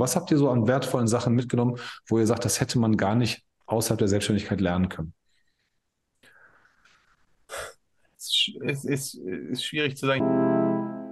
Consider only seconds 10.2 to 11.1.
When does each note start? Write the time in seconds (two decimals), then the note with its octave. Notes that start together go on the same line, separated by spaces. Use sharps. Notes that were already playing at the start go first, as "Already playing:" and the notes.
Already playing: C3 F3 G#3 C4 E4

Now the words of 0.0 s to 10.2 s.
Was habt ihr so an wertvollen Sachen mitgenommen, wo ihr sagt, das hätte man gar nicht außerhalb der Selbstständigkeit lernen können? Es ist, ist schwierig zu sagen.